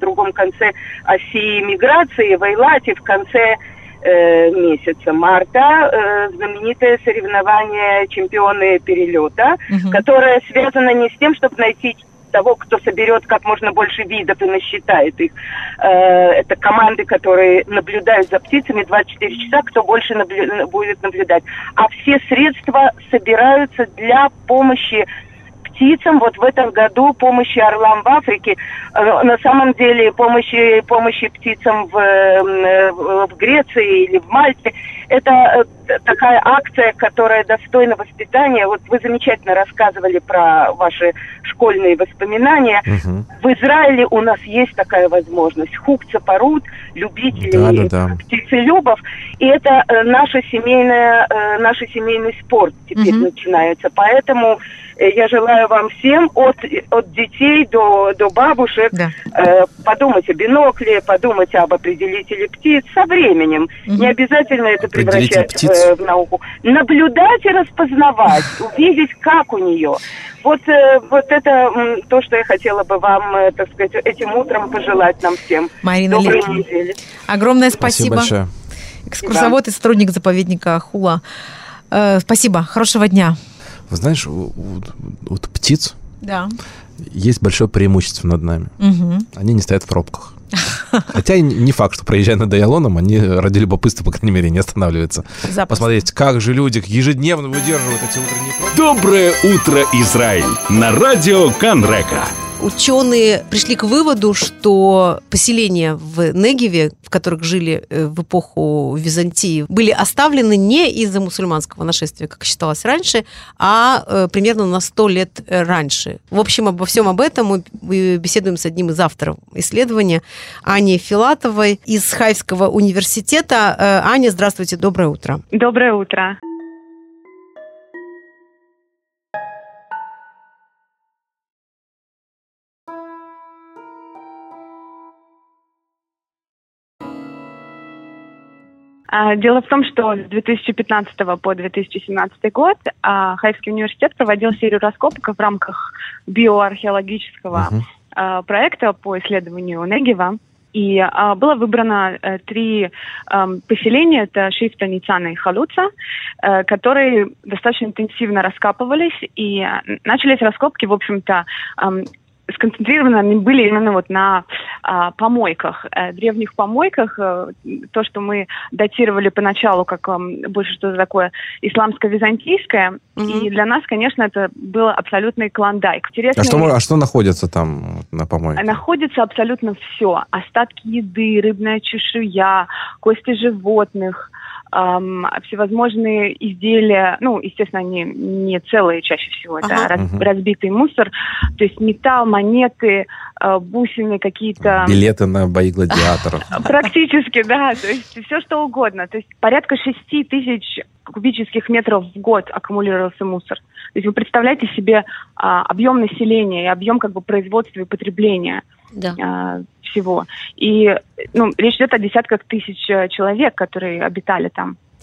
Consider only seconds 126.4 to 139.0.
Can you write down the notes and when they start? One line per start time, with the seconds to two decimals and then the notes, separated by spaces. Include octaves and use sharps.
126.43 E4
126.60 E5
127.25 F#4
127.56 D#5
127.94 F4
129.34 D#5 G#5 G#6
129.91 A5 A#5 F#6
132.88 E4
133.76 A#4
134.15 G5
134.51 E4
137.01 B2 D3 A#3 C#4 D#4 E5 B5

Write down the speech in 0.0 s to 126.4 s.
другом конце оси миграции, в Эйлате, в конце э, месяца марта э, знаменитое соревнование чемпионы перелета, Мгм. которое связано не с тем, чтобы найти того, кто соберет как можно больше видов и насчитает их. Э, это команды, которые наблюдают за птицами 24 часа, кто больше наблю- будет наблюдать. А все средства собираются для помощи птицам. Вот в этом году помощи орлам в Африке, э, на самом деле помощи, помощи птицам в, э, в Греции или в Мальте, это э, такая акция, которая достойна воспитания. Вот вы замечательно рассказывали про ваши школьные воспоминания. Мгм. В Израиле у нас есть такая возможность. Хукца порут, любители Да-да-да. птицелюбов. И это наша семейная, э, наш семейный спорт теперь Мгм. начинается. Поэтому я желаю вам всем, от, от детей до, до бабушек, Да. э, подумать о бинокле, подумать об определителе птиц со временем. Мгм. Не обязательно это превращать птиц? э, в науку. Наблюдать и распознавать, увидеть, как у нее. Вот, э, вот это м, то, что я хотела бы вам, э, так сказать, этим утром пожелать нам всем. Марина Доброй недели. Огромное Спасибо спасибо. большое. Экскурсовод и сотрудник заповедника Хула. Э, спасибо. Хорошего дня. Вы знаешь, у, у- у птиц Да. есть большое преимущество над нами. Мгм. Они не стоят в пробках. Хотя и не факт, что проезжая над Диалоном, они ради любопытства, по крайней мере, не останавливаются. Запросто. Посмотреть, как же люди ежедневно выдерживают эти утренние пробки. Доброе утро, Израиль! На радио Канрека. Ученые пришли к выводу, что поселения в Негеве, в которых жили э, в эпоху Византии, были оставлены не из-за мусульманского нашествия, как считалось раньше, а э, примерно на 100 лет э, раньше. В общем, обо всем об этом мы беседуем с одним из авторов исследования, Аней Филатовой из Хайфского университета. Аня, здравствуйте, доброе утро. Доброе утро.